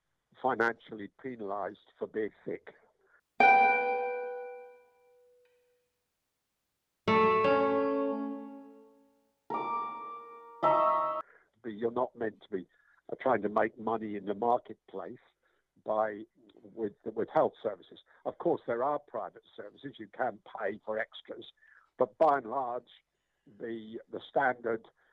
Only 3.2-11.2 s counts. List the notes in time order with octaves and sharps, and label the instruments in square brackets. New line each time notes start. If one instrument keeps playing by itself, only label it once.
[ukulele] B4 G5
[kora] A3
C#4
[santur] A#4 D6
D#5 E5 A#5 C#6